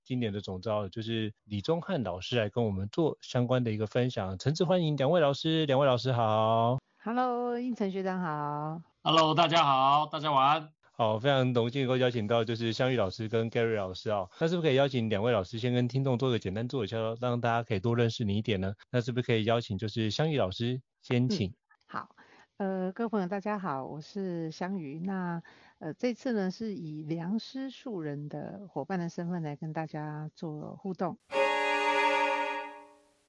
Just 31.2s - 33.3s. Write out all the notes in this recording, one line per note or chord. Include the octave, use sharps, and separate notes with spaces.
D4 G#4 C#5 A#5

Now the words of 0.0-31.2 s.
今年的总招就是李宗翰老师来跟我们做相关的一个分享，诚挚欢迎两位老师，两位老师好。Hello，应成学长好。Hello，大家好，大家晚安。好，非常荣幸能够邀请到就是香玉老师跟 Gary 老师哦。那是不是可以邀请两位老师先跟听众做个简单做一下，让大家可以多认识你一点呢？那是不是可以邀请就是香玉老师先请？嗯、好。呃，各位朋友，大家好，我是香宇。那呃，这次呢是以良师素人的伙伴的身份来跟大家做互动。